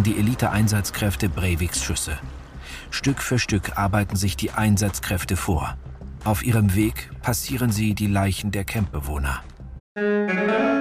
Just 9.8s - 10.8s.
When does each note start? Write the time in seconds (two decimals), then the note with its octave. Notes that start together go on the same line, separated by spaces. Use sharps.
9.96 G#3
10.28 F#3
10.37 G#3
10.48 A3
10.59 C#4